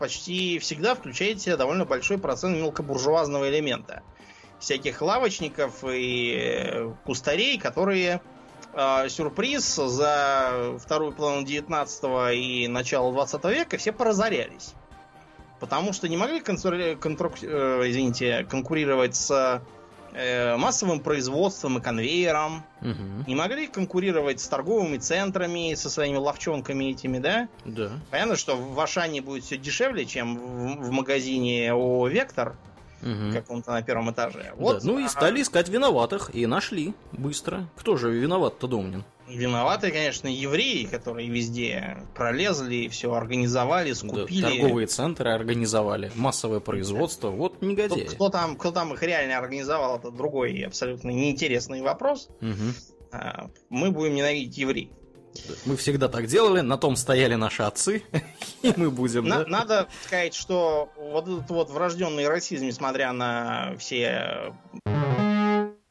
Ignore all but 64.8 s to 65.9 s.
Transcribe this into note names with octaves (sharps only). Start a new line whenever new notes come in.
G#2
D3
C#3
B2
G#3